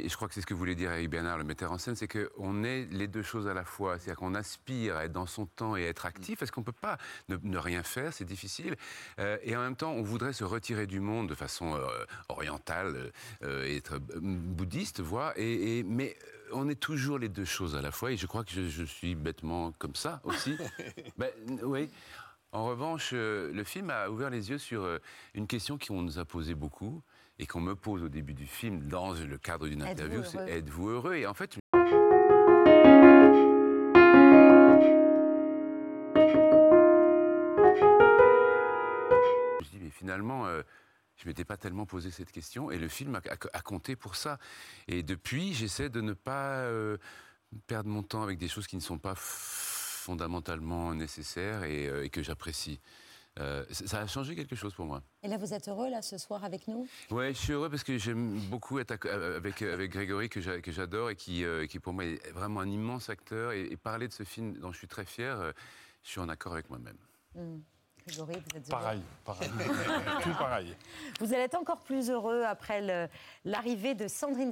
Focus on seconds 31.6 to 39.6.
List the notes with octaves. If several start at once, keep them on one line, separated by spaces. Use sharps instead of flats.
F4
G#4
F#4
G#4
F4
D#4
C#4
F4
G#4
F4
C#4
D#4
F4
D#4
D#4
D#4
D#4
F4
G#4
F#4
G#4
A#4
B4
B4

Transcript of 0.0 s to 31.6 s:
et je crois que c'est ce que voulait dire Eric Bernard, le metteur en scène, c'est qu'on est les deux choses à la fois. C'est-à-dire qu'on aspire à être dans son temps et être actif, parce qu'on ne peut pas ne, ne rien faire, c'est difficile. Euh, et en même temps, on voudrait se retirer du monde de façon euh, orientale, et être bouddhiste, voire. Et, et- mais on est toujours les deux choses à la fois, et je crois que je, je suis bêtement comme ça aussi. Ben, oui. En revanche, euh, le film a ouvert les yeux sur euh, une question qu'on nous a posée beaucoup et qu'on me pose au début du film dans le cadre d'une interview, c'est êtes-vous heureux? Et en fait, je